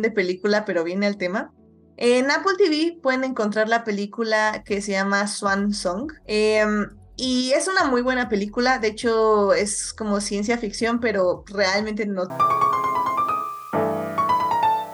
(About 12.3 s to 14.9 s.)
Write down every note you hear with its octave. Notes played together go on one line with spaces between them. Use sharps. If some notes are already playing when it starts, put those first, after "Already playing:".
Already playing: C#2 C3 E3
D6
C#6
C#6
C6
C6
B5
C6
D6
D#6
G2 E3 A3
C#6
B5
B5
A#5
A5